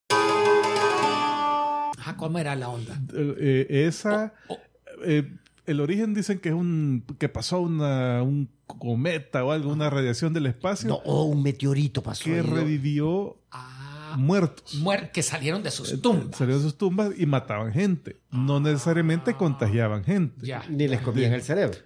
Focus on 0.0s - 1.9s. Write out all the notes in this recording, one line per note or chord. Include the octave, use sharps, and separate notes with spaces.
A2 G#4
G#3
A2
G#3 A4
A2 G#4
F#4
G#3 D4